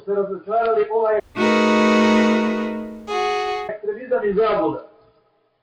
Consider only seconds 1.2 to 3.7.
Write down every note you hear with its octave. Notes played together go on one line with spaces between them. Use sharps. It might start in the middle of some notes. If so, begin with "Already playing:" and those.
A3 D#4 F#4 G#4 A#4 B4
F#4 G#4